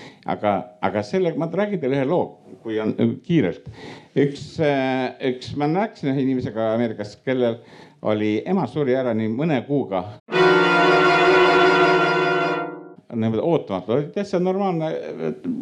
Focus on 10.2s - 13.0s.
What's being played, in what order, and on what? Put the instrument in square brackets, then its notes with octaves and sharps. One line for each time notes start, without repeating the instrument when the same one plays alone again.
[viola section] D#3 F3 D4 F#4 B4 F5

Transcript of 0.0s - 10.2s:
aga, aga sellega ma räägin teile ühe loo, kui on kiirelt. üks, eh, üks, ma rääkisin ühe inimesega Ameerikas, kellel oli, ema suri ära nii mõne kuuga